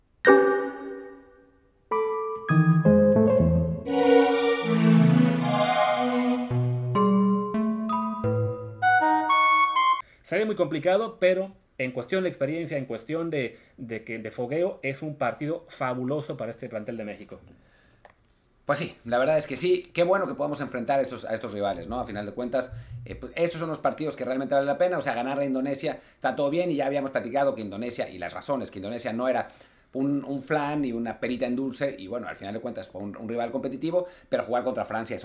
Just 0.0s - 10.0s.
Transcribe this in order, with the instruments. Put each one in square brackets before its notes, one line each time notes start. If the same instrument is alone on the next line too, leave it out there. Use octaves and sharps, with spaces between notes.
[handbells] C#4 G4 B4 G6 A#6
[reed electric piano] A4 B5 D6
D#3 E3 D#6 G#6
F2 G#3 C5
A2 A3
C5 C#5
E2
[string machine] C#4 A#4 B4 F#5
A#4 D6
E3 A3
C#3 B3
D#5 F5 F#5 G#5 C6 D6
B3
[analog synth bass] B2
[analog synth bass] G3 [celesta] G#4 C6
[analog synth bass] A3
[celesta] B5 D#6
[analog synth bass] A2 [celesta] B4
[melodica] F#5
D#4
C#6
C6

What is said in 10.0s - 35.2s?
se ve muy complicado, pero en cuestión de experiencia, en cuestión de, de, que, de fogueo, es un partido fabuloso para este plantel de México. Pues sí, la verdad es que sí. Qué bueno que podamos enfrentar a estos, a estos rivales, ¿no? A final de cuentas, eh, pues estos son los partidos que realmente valen la pena. O sea, ganar a Indonesia está todo bien y ya habíamos platicado que Indonesia, y las razones, que Indonesia no era un, flan y una perita en dulce. Y bueno, al final de cuentas fue un, rival competitivo, pero jugar contra Francia es